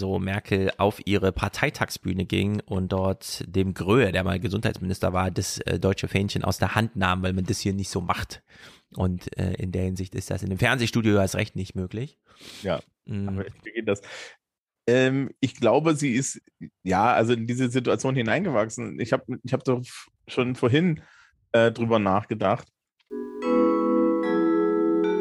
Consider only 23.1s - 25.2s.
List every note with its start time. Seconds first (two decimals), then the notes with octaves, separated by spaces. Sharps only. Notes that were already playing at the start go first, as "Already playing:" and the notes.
Already playing: B3 D4 F#4 G#4
23.42 G#3 B3 C#4 E4 B4
24.23 F#3 A3 E4 G#4
25.04 A3 F#4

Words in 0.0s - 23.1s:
so Merkel auf ihre Parteitagsbühne ging und dort dem Gröhe, der mal Gesundheitsminister war, das äh, deutsche Fähnchen aus der Hand nahm, weil man das hier nicht so macht. Und äh, in der Hinsicht ist das in dem Fernsehstudio erst recht nicht möglich. Ja, Mm. aber wie geht das? Ähm, ich glaube, sie ist ja also in diese Situation hineingewachsen. Ich habe ich hab doch schon vorhin äh, drüber nachgedacht.